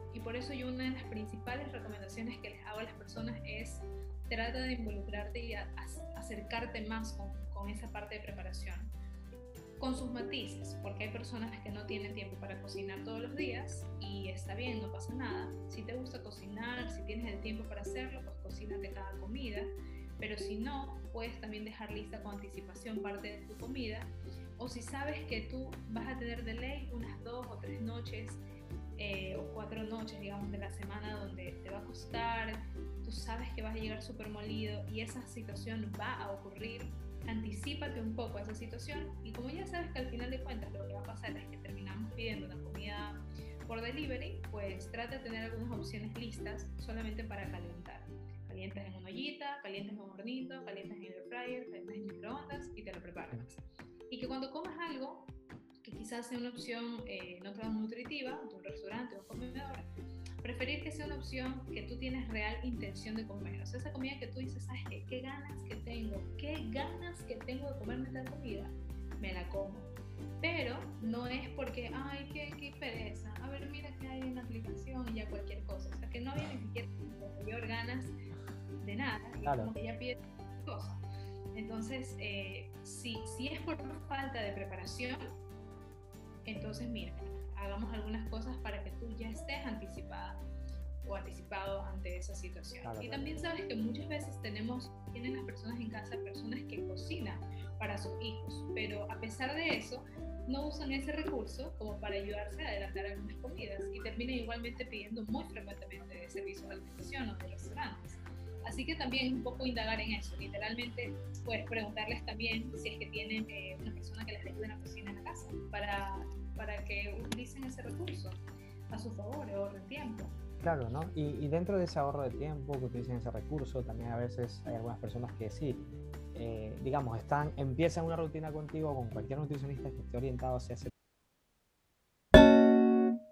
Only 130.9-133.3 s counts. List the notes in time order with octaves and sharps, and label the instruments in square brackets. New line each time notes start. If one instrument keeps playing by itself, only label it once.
[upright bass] A#3 [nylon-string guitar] C#4 F#4 A5 [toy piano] D#5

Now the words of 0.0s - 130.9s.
por eso yo una de las principales recomendaciones que les hago a las personas es trata de involucrarte y acercarte más con, esa parte de preparación con sus matices, porque hay personas que no tienen tiempo para cocinar todos los días y está bien, no pasa nada. Si te gusta cocinar, si tienes el tiempo para hacerlo, pues cocínate cada comida, pero si no, puedes también dejar lista con anticipación parte de tu comida, o si sabes que tú vas a tener de ley unas dos o tres noches eh, o cuatro noches, digamos, de la semana donde te va a costar, tú sabes que vas a llegar súper molido y esa situación va a ocurrir anticípate un poco a esa situación y como ya sabes que al final de cuentas lo que va a pasar es que terminamos pidiendo una comida por delivery, pues trata de tener algunas opciones listas solamente para calentar. calientes en una ollita, calientes en un hornito, calientes en el fryer, calientes en microondas y te lo preparas. Y que cuando comas algo que quizás sea una opción eh, no tan nutritiva, de un restaurante o un comedor, preferir que sea una opción que tú tienes real intención de comer. O sea, esa comida que tú dices, ¿sabes qué? ¿Qué ganas que tengo? ¿Qué ganas que tengo de comerme tal comida? Me la como. Pero no es porque, ay, qué, qué pereza. A ver, mira que hay una aplicación y ya cualquier cosa. O sea, que no había ni siquiera mayor ganas de nada. Y como que ya pide cosa. Entonces, eh, si, si es por falta de preparación, entonces mira, hagamos algunas cosas para que tú ya estés anticipada o anticipado ante esa situación. y también sabes que muchas veces tenemos, tienen las personas en casa personas que cocinan para sus hijos, pero a pesar de eso, no usan ese recurso como para ayudarse a adelantar algunas comidas y terminan igualmente pidiendo muy frecuentemente de servicios de alimentación o de restaurantes. Así que también un poco indagar en eso. Literalmente, puedes preguntarles también si es que tienen eh, una persona que les ayude en la cocina en la casa para, para que utilicen ese recurso a su favor, ahorro tiempo. Claro, ¿no? Y, y, dentro de ese ahorro de tiempo que utilicen ese recurso, también a veces hay algunas personas que sí, eh, digamos, están, empiezan una rutina contigo con cualquier nutricionista que esté orientado hacia ese